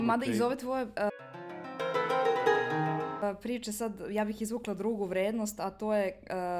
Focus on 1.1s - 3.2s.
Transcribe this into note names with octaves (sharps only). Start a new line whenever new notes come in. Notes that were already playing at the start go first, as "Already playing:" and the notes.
Already playing: B4 C#5
C3
F3
G#2
C4
E3 A#4 C5
A2 A4 B4
C4 A#4 C5
F#3 A#4
B2 B4
G#4 A#4
B2
D#3
F#2
C4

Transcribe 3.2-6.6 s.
priče sad, ja bih izvukla drugu vrednost, a to je uh,